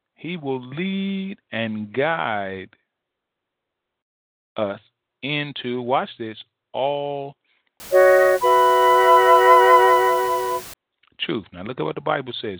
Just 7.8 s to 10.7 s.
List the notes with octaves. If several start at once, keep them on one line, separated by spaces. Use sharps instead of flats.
F#4 C#5 D#5
F#4 B4 E5 B5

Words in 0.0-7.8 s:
he will lead and guide us into, watch this, all